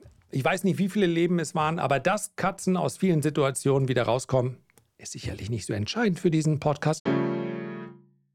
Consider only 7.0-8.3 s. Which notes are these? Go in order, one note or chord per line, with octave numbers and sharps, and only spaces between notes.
C#3 F3 G3 A3 C#4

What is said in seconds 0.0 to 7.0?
ich weiß nicht, wie viele Leben es waren, aber dass Katzen aus vielen Situationen wieder rauskommen, ist sicherlich nicht so entscheidend für diesen Podcast.